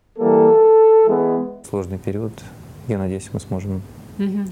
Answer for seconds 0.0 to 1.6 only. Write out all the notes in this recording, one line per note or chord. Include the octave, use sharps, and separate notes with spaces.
E3 G3 A#3 A4
E3 G#3 B3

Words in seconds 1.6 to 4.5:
сложный период я надеюсь, мы сможем. Угу.